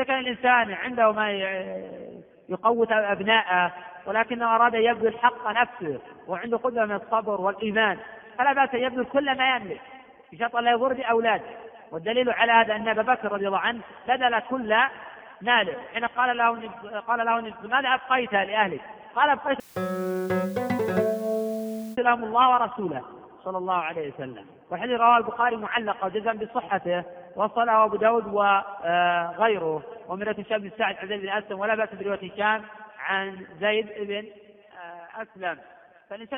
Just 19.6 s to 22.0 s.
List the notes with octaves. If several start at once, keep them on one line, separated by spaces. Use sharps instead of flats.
F#3
F#3
B3
B3
A3
F#3
A3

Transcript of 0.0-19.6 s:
كان الإنسان عنده ما يقوت أبناءه ولكنه أراد أن يبذل حق نفسه وعنده قدره من الصبر والإيمان فلا بأس أن يبذل كل ما يملك بشرط لا يضر بأولاده. والدليل على هذا أن أبا بكر رضي الله عنه بذل كل ماله. حين قال له قال له ماذا أبقيت لأهلك؟ قال أبقيت